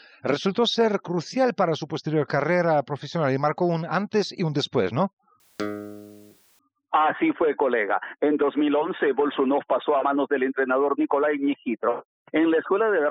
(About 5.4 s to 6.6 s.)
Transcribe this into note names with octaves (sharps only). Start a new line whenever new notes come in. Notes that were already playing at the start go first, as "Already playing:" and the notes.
G#2